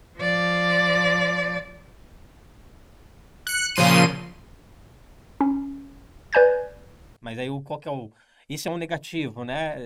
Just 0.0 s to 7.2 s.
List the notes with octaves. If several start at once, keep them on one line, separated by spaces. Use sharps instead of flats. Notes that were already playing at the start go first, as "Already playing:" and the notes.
F3 D5
F#6 C#7
A#2 C#3 F3 C6 D#7
C#4
B4 D5 G#5 G6 G#6